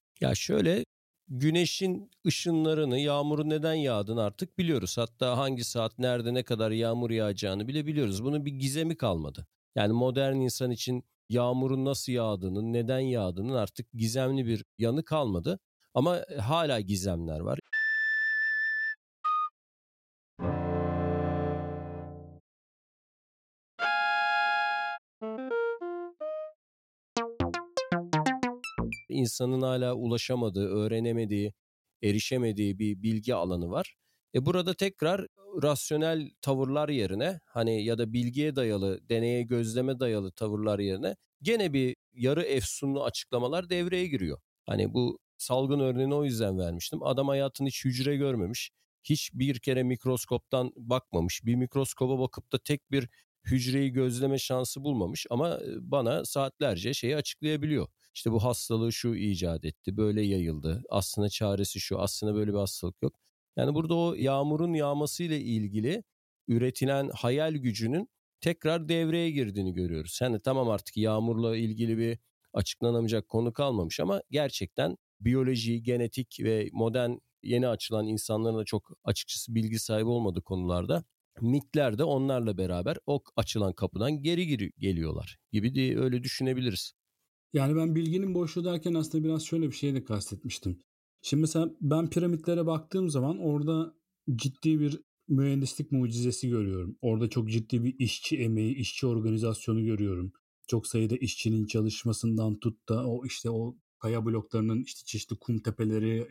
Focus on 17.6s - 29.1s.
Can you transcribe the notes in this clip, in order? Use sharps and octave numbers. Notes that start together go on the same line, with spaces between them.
A6
D#6
F2 D3
F5 G#5
A3
C4
A#4
F4
D#5
A#3
F2
F4
C5
F3
D#3
C4
B3
E6
A#1
D7